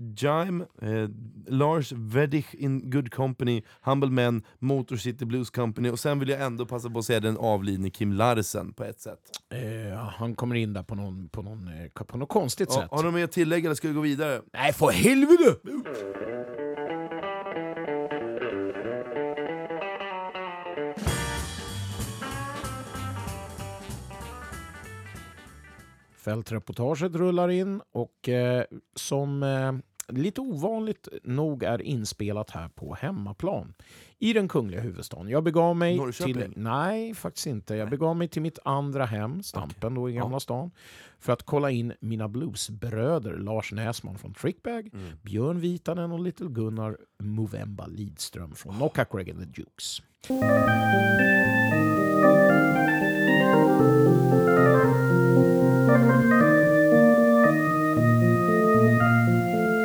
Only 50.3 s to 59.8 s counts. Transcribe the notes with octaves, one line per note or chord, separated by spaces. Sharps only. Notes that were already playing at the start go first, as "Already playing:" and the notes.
Already playing: C4
A2 D#5
D5
D#5
A2 G5
G3
C4 A5
A2
D#3 D#5
G3
C4 D5
D#3 F5
D#3 G5
A5
G3 A5
A5
C4 A#5
C5
D#3 A#4
G4
C3 A4
F3 G4
C4 A4
F5
C3 D#5
D5
C5
C3 A#4
F3
C4
C3
A#3 D5
C5
A#4
C5
A#3
D#5
D#3 D5
D#3
A#3
A#3
D#3 D#5
D#3
A#2 D#5
F3
A3
A#2
A#2 F5
F3
A3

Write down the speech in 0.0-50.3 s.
Jime, eh, Lars Vedich in Good Company, Humble Men, Motor City Blues Company och sen vill jag ändå passa på att säga den avlidne Kim Larsen på ett sätt. Eh, han kommer in där på någon, på någon, eh, på något konstigt Ja, sätt. har du mer att tillägga eller ska vi gå vidare? Nej, för helvete! Fältreportaget rullar in och eh, som eh, lite ovanligt nog är inspelat här på hemmaplan i den kungliga huvudstaden. Jag begav mig Norrköping? till... Nej, faktiskt inte. Jag begav mig till mitt andra hem, Stampen då i Gamla stan, för att kolla in mina bluesbröder Lars Näsman från Trickbag, Björn Vitanen och Little Gunnar Movemba Lidström från Knockack and the Jukes.